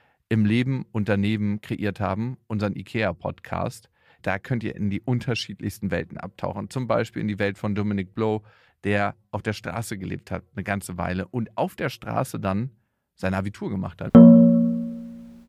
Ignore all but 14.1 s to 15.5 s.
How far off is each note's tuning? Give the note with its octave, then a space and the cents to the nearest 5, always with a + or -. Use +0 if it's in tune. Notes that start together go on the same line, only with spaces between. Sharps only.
F3 +0 A#3 +0 C#5 +0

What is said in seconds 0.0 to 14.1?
im Leben und daneben kreiert haben, unseren IKEA-Podcast. Da könnt ihr in die unterschiedlichsten Welten abtauchen. Zum Beispiel in die Welt von Dominic Blow, der auf der Straße gelebt hat, eine ganze Weile und auf der Straße dann sein Abitur gemacht hat.